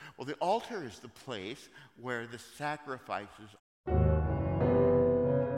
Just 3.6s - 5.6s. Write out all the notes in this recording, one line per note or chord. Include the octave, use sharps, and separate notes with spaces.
D#2 G#2 F#4
F#1 E3
C3 B3
C#3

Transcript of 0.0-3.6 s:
Well, the altar is the place where the sacrifices